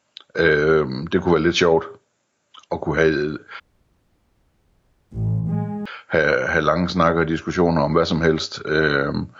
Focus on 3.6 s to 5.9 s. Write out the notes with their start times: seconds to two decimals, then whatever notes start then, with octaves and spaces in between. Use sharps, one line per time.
5.13 A1
5.49 G#3